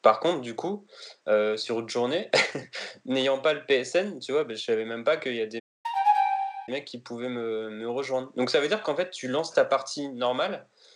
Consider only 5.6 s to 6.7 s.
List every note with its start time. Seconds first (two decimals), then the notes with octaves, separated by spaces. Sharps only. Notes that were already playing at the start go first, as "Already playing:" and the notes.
5.85 A#5
5.94 G5
6.04 G#5
6.14 G5